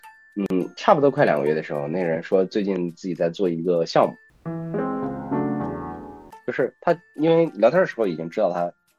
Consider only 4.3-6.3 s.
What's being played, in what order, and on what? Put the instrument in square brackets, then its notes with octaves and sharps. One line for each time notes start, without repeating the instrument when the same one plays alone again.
[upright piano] E3
G#3 C4
C#2
C#3 F#3 A3 D4
E2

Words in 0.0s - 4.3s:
嗯，差不多快两个月的时候，那个人说最近自己在做一个项目，